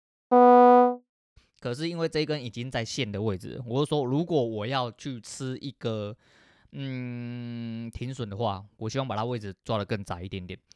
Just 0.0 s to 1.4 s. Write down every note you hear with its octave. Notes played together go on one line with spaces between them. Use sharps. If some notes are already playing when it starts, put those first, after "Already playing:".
B3